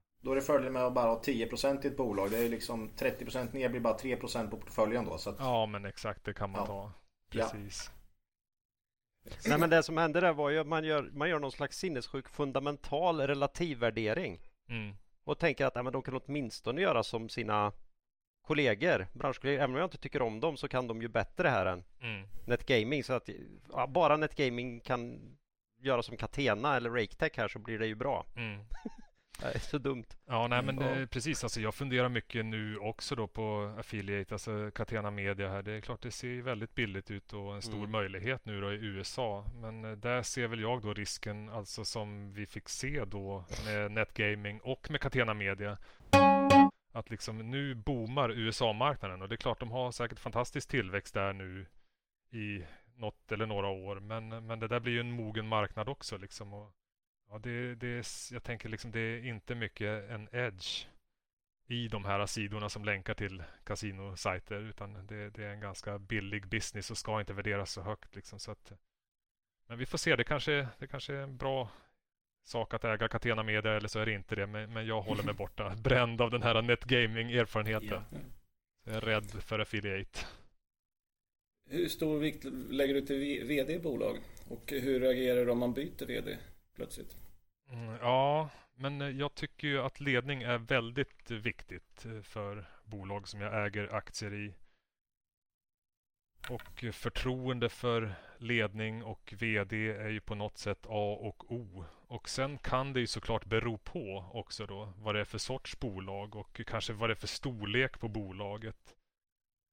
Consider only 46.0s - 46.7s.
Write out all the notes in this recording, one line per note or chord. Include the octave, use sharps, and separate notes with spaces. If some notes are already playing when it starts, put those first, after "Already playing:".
C#4
C#4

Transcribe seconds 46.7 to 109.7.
Att liksom nu boomar USA-marknaden och det är klart de har säkert fantastisk tillväxt där nu i något eller några år. Men, men det där blir ju en mogen marknad också liksom. Och, ja, det, det är, jag tänker liksom det är inte mycket en edge i de här sidorna som länkar till kasinosajter utan det, det är en ganska billig business och ska inte värderas så högt. Liksom, så att, men vi får se, det kanske, det kanske är en bra sak att äga Catena Media eller så är det inte det. Men, men jag håller mig borta, bränd av den här NetGaming-erfarenheten. Jag är rädd för affiliate. Hur stor vikt lägger du till VD i bolag? Och hur reagerar du om man byter VD plötsligt? Mm, ja, men jag tycker ju att ledning är väldigt viktigt eh, för bolag som jag äger aktier i. Och förtroende för ledning och VD är ju på något sätt A och O. Och sen kan det ju såklart bero på också då vad det är för sorts bolag och kanske vad det är för storlek på bolaget.